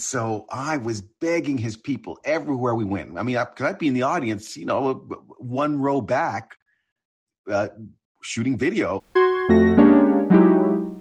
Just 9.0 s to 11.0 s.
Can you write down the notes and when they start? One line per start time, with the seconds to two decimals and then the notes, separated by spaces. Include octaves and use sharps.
9.15 F#4 C6 G#6
9.48 F2 A3 F#4 A#6
9.77 G#3 A#3 C#4 D4 G4 C#5
10.30 F#3 G#3 D#4 E4 F#4 G4